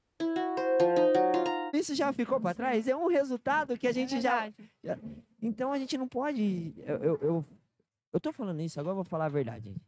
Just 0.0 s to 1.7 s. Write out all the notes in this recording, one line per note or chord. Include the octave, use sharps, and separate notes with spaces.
E4
F#4
C5
F3
D#4
F#3
F4
A#5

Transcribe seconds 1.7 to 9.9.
isso já ficou para trás? É um resultado que a gente já Verdade. então a gente não pode. Eu, eu, eu, Eu tô falando isso, agora eu vou falar a verdade, gente.